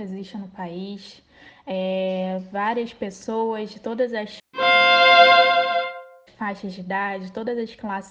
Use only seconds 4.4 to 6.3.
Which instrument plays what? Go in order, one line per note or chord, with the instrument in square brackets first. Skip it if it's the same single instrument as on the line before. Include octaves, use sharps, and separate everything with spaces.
[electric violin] C5 F5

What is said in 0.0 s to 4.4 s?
existe no país. É, várias pessoas de todas as